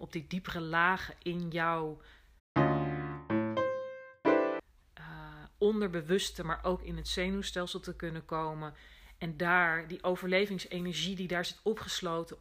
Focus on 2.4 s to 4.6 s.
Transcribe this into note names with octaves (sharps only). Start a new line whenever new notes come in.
D2 C#4 F4 D#5
A2
C5
D4 E4 G4 A4 B4 C5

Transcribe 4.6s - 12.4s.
uh, onderbewuste, maar ook in het zenuwstelsel te kunnen komen. En daar die overlevingsenergie die daar zit opgesloten,